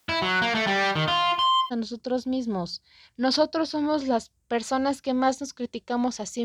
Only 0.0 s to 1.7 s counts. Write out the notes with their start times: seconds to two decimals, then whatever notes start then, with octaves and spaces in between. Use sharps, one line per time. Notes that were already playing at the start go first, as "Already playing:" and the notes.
0.09 E4
0.22 F#3
0.42 A#3
0.55 A3
0.67 G3
0.95 D#3
1.08 F4
1.39 C6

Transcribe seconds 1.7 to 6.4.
a nosotros mismos? Nosotros somos las personas que más nos criticamos a sí